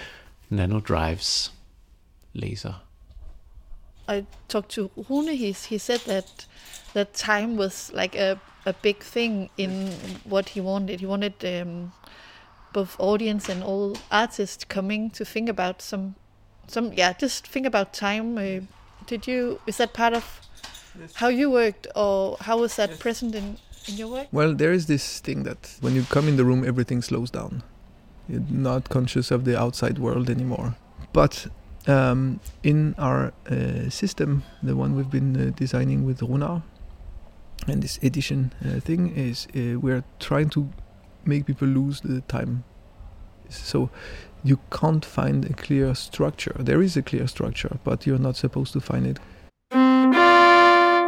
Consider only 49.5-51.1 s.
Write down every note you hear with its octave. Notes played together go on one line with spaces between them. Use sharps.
C4
F4 D5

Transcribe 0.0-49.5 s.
nano drives laser. I talked to Rune. He he said that that time was like a a big thing in what he wanted. He wanted um, both audience and all artists coming to think about some some yeah just think about time. Uh, did you is that part of how you worked or how was that present in in your work? Well, there is this thing that when you come in the room, everything slows down. You're not conscious of the outside world anymore. But um, in our uh, system, the one we've been uh, designing with Runar, and this edition uh, thing is uh, we're trying to make people lose the time. So you can't find a clear structure. There is a clear structure, but you're not supposed to find it